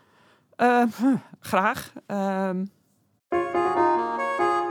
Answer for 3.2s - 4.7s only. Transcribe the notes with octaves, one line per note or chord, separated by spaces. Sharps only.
F4 C#5
F4 G#4
F#4
D#4 F4
A#3
C#5
F4 G#4